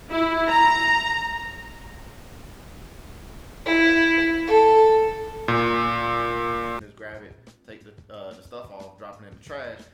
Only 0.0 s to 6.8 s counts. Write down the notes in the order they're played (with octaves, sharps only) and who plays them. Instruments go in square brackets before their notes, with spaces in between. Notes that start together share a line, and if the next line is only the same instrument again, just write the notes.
[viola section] E4
A#5
[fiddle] E4
A4
[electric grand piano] A#2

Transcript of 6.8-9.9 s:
just grab it, take the uh, the stuff off, drop it in the trash.